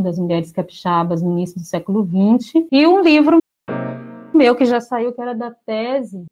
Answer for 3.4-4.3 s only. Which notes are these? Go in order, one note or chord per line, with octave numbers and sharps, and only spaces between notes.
C3 F#3 A#3 D#4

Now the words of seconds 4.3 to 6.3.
meu que já saiu, que era da tese,